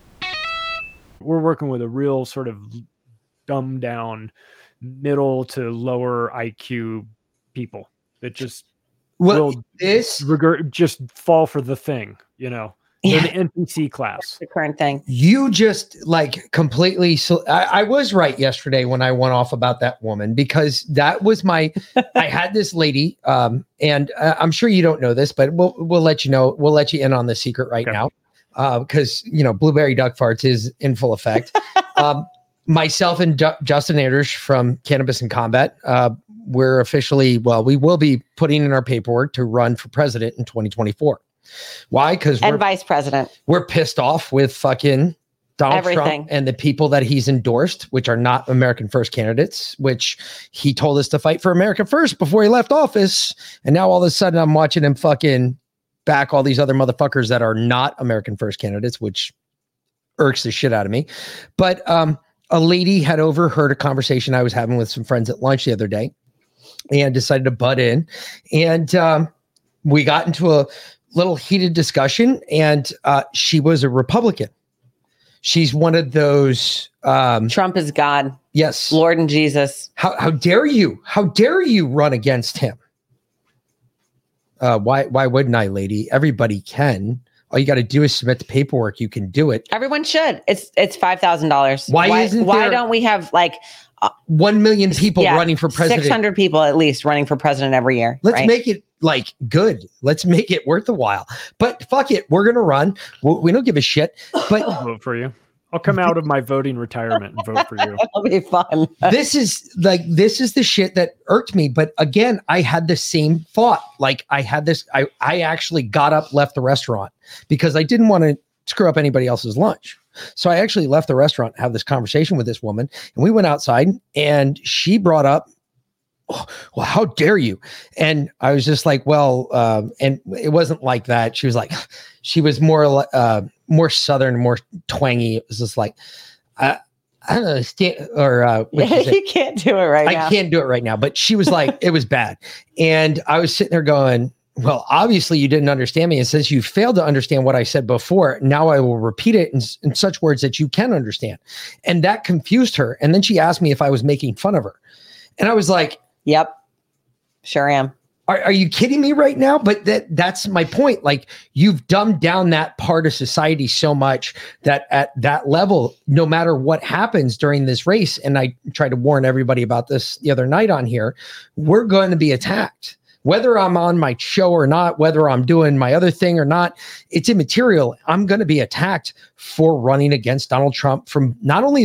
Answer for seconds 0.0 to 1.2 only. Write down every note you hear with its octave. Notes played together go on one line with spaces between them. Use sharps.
F#4
D#5
E5